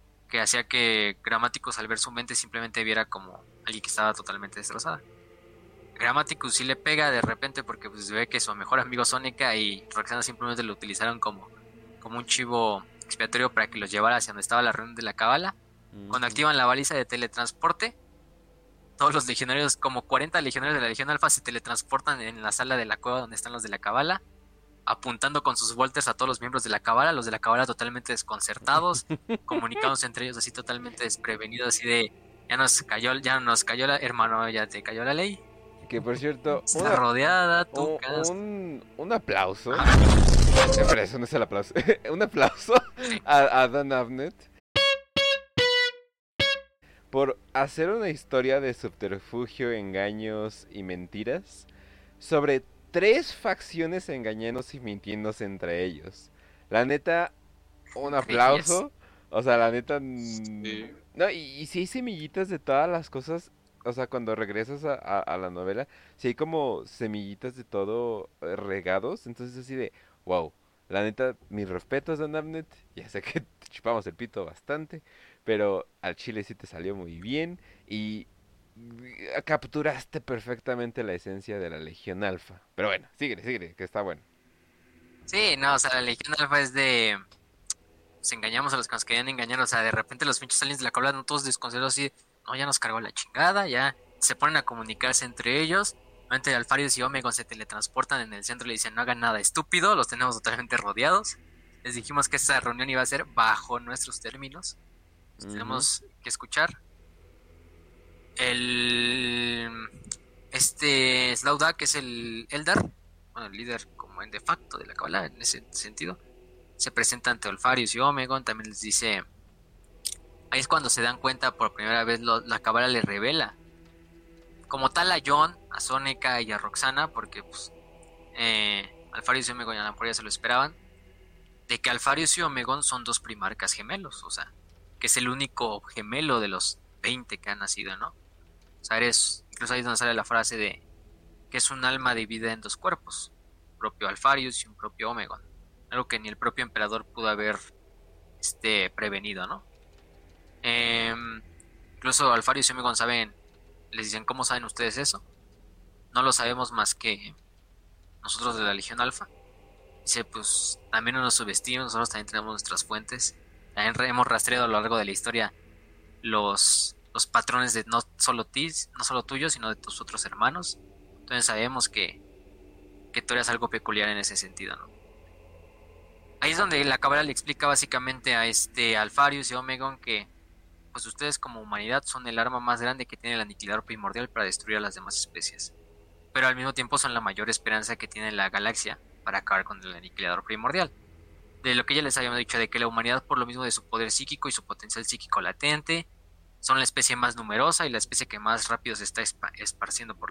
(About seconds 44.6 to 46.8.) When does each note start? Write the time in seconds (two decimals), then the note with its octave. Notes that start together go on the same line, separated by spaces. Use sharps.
44.77 C#5
45.17 C#5
45.59 B4
46.41 C#5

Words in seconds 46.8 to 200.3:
por hacer una historia de subterfugio, engaños y mentiras sobre tres facciones engañándose y mintiéndose entre ellos. La neta, un aplauso. O sea, la neta. No, y, y si hay semillitas de todas las cosas o sea, cuando regresas a, la novela, si hay como semillitas de todo eh, regados, entonces así de, wow, la neta, mis respetos, Dan Abnett, ya sé que te chupamos el pito bastante, pero al chile sí te salió muy bien y eh, capturaste perfectamente la esencia de la Legión Alfa. Pero bueno, sigue, sigue, que está bueno. Sí, no, o sea, la Legión Alfa es de... Nos engañamos a los que nos querían engañar, o sea, de repente los pinches aliens de la cola, no todos desconcertados así no, ya nos cargó la chingada, ya se ponen a comunicarse entre ellos. Entre Alfarius y Omegon se teletransportan en el centro y le dicen no hagan nada estúpido, los tenemos totalmente rodeados. Les dijimos que esta reunión iba a ser bajo nuestros términos. Tenemos que escuchar. El este Slauda, que es el Eldar, bueno, el líder de facto de la Kabbalah en ese sentido, se presenta ante Alfarius y Omegon, también les dice Ahí es cuando se dan cuenta por primera vez la cabala le revela. Como tal a John, a Soneca y a Roxana, porque pues eh, Alfarius y Omegon ya se lo esperaban, de que Alfarius y Omegon son dos primarcas gemelos, o sea, que es el único gemelo de los 20 que han nacido, ¿no? O sea, eres, incluso ahí es donde sale la frase de que es un alma dividida en dos cuerpos, propio Alfarius y un propio Omegon, algo que ni el propio emperador pudo haber este, prevenido, ¿no? Eh, incluso Alfario y Omegon saben, les dicen, ¿cómo saben ustedes eso? No lo sabemos más que nosotros de la Legión Alfa. Dice, pues también no nos subestimos, nosotros también tenemos nuestras fuentes. También hemos rastreado a lo largo de la historia los, los patrones de no solo ti, no solo tuyos, sino de tus otros hermanos. Entonces sabemos que, que tú eres algo peculiar en ese sentido, ¿no? Ahí es donde la cabra le explica básicamente a este Alfarius y Omegon que pues ustedes como humanidad son el arma más grande que tiene el aniquilador primordial para destruir a las demás especies. Pero al mismo tiempo son la mayor esperanza que tiene la galaxia para acabar con el aniquilador primordial. De lo que ya les habíamos dicho, de que la humanidad, por lo mismo de su poder psíquico y su potencial psíquico latente, son la especie más numerosa y la especie que más rápido se está esparciendo por